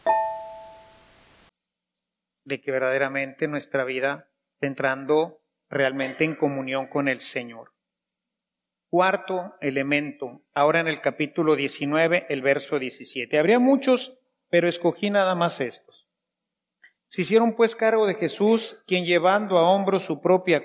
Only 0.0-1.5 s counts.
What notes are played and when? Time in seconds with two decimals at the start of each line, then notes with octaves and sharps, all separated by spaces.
0.07 E5 A5